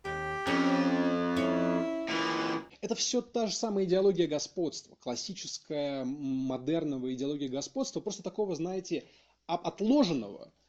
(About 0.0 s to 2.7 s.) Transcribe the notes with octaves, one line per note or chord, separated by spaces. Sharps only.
D#2 G4
F2 C#4
C#4 E4
A#2 E3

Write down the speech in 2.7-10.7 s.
это все та же самая идеология господства, классическая модерного идеология господства, просто такого, знаете, отложенного